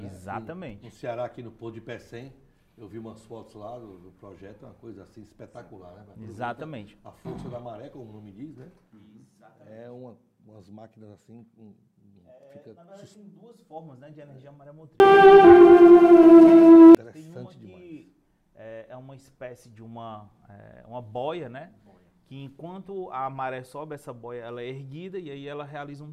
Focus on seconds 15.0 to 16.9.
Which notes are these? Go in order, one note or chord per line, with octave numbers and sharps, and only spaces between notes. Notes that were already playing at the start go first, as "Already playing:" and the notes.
Already playing: G4
F4
E4
E4